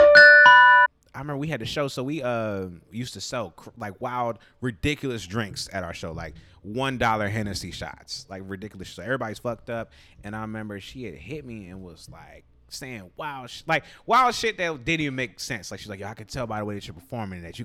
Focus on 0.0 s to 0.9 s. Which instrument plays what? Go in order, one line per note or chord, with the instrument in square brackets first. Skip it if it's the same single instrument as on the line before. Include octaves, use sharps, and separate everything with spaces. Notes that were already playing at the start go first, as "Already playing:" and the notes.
Already playing: [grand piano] D5
[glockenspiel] F#6 A6
B5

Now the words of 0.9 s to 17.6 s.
I remember we had the show, so we uh used to sell cr- like wild, ridiculous drinks at our show, like one dollar Hennessy shots, like ridiculous. So everybody's fucked up, and I remember she had hit me and was like saying wild, sh- like wild shit that didn't even make sense. Like she's like, "Yo, I can tell by the way that you're performing that you